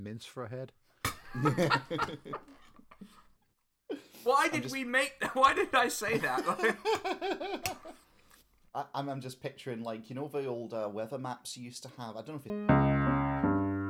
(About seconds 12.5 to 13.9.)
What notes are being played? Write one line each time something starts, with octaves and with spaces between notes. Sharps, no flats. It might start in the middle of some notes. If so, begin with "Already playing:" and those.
Already playing: G#3 D#5
C#2
C#4
G2